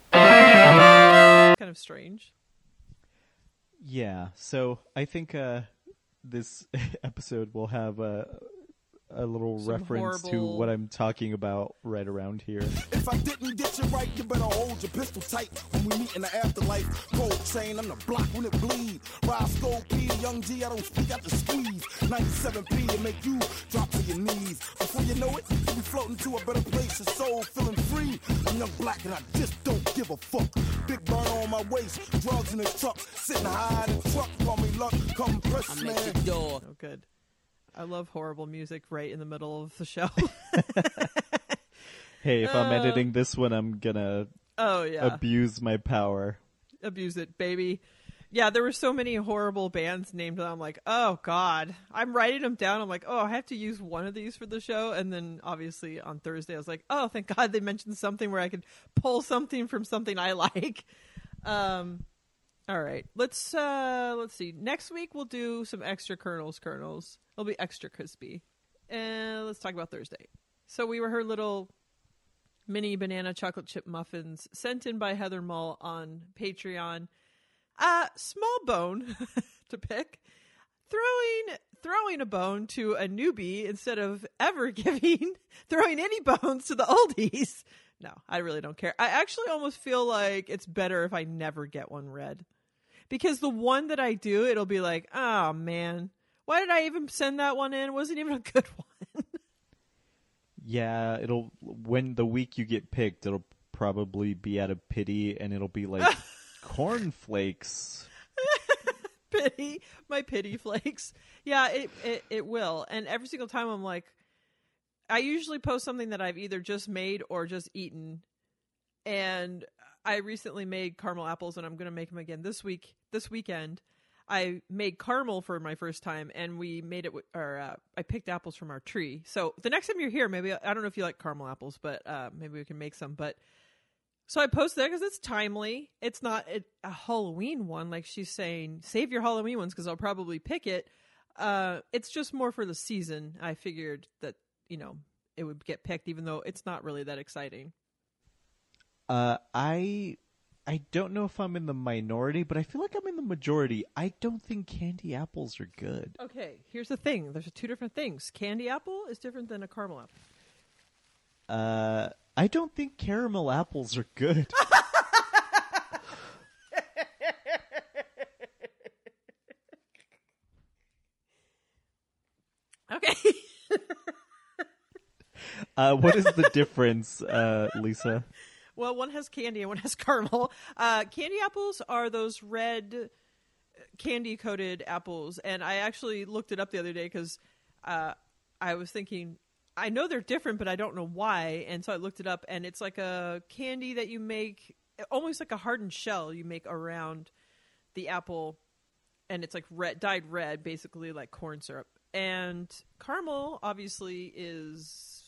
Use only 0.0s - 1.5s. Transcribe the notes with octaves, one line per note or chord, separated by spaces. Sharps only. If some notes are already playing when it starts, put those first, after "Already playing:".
F3 E5
G3
A#3
C4
A#3
G3
D3
E3
F3 D5
E5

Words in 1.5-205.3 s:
kind of strange. Yeah, so I think uh, this episode will have a, a little Some reference to what I'm talking about right around here. If I didn't get you right, you better hold your pistol tight when we meet in the afterlife. Gold chain, I'm the block when it bleed. Roscoe P, young G, I don't speak out the squeeze. 97P to make you drop to your knees. Before you know it, you'll be floating to a better place, your soul feeling free. I'm young black and I just don't give a fuck. Big burn on my waist, drugs in the truck, sitting high in the truck. Call me luck, come press, I'm man. at your door. Oh, good. I love horrible music right in the middle of the show. Hey, if I'm Uh, editing this one, I'm gonna oh yeah, abuse my power. abuse it, baby. Yeah, there were so many horrible bands named. and I'm like, oh god. I'm writing them down. I'm like, oh, I have to use one of these for the show. And then obviously on Thursday, I was like, oh, thank God they mentioned something where I could pull something from something I like. Um, all right, let's uh let's see. Next week we'll do some extra kernels. Kernels. It'll be extra crispy. And let's talk about Thursday. So we were her little mini banana chocolate chip muffins sent in by Heather Mull on Patreon. Uh small bone to pick. Throwing throwing a bone to a newbie instead of ever giving throwing any bones to the oldies. No, I really don't care. I actually almost feel like it's better if I never get one read. Because the one that I do, it'll be like, oh man, why did I even send that one in? It wasn't even a good one. Yeah, it'll when the week you get picked, it'll probably be out of pity, and it'll be like cornflakes. pity my pity flakes yeah it, it it will and every single time i'm like i usually post something that i've either just made or just eaten and i recently made caramel apples and i'm going to make them again this week this weekend i made caramel for my first time and we made it or uh, i picked apples from our tree so the next time you're here maybe i don't know if you like caramel apples but uh, maybe we can make some but so I posted that because it's timely. It's not a, a Halloween one, like she's saying. Save your Halloween ones because I'll probably pick it. Uh, it's just more for the season. I figured that you know it would get picked, even though it's not really that exciting. Uh, I I don't know if I'm in the minority, but I feel like I'm in the majority. I don't think candy apples are good. Okay, here's the thing. There's two different things. Candy apple is different than a caramel apple. Uh, I don't think caramel apples are good. Okay. Uh, what is the difference, uh, Lisa? well, one has candy and one has caramel. Uh, candy apples are those red candy coated apples, and I actually looked it up the other day because uh, I was thinking I know they're different, but I don't know why, and so I looked it up, and it's like a candy that you make, almost like a hardened shell you make around the apple, and it's like red, dyed red, basically like corn syrup. And caramel obviously is